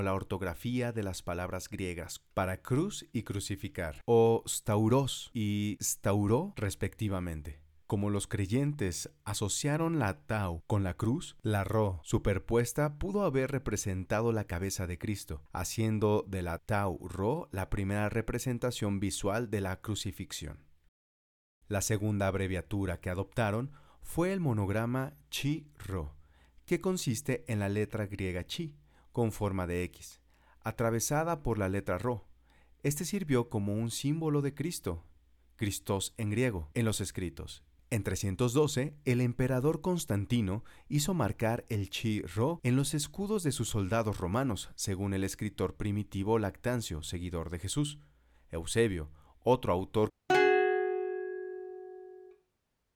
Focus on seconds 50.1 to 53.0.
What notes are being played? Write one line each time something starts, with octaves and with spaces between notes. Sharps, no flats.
F#4 G#4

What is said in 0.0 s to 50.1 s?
la ortografía de las palabras griegas para cruz y crucificar, o stauros y stauro respectivamente. Como los creyentes asociaron la tau con la cruz, la ro superpuesta pudo haber representado la cabeza de Cristo, haciendo de la tau ro la primera representación visual de la crucifixión. La segunda abreviatura que adoptaron fue el monograma chi ro, que consiste en la letra griega chi, con forma de X, atravesada por la letra ro. Este sirvió como un símbolo de Cristo, Christos en griego, en los escritos, en 312, el emperador Constantino hizo marcar el chi ro en los escudos de sus soldados romanos, según el escritor primitivo Lactancio, seguidor de Jesús. Eusebio, otro autor